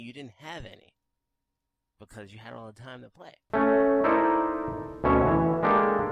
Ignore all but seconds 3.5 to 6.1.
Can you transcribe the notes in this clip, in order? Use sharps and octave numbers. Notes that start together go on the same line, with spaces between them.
A3 C#4
D#4 E4 A4 A#4 C5 D5
D2 B2 C#4 C#5 E5
E3
G#3 A#3 D4 G4 A4